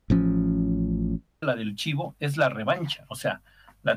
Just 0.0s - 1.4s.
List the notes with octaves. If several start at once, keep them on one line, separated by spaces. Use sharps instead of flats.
A1 F3 C#4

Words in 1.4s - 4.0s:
la del chivo, es la revancha. O sea, la